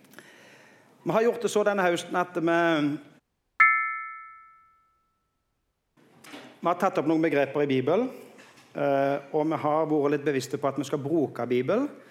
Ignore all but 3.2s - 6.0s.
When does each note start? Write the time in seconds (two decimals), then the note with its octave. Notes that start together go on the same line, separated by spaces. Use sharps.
3.60 E6 A6 C7 C#7